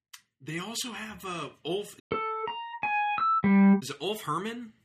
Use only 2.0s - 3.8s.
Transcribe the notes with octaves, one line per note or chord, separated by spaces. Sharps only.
A4
A#5
G#5
E6
G3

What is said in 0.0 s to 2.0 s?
they also have uh, Ulf.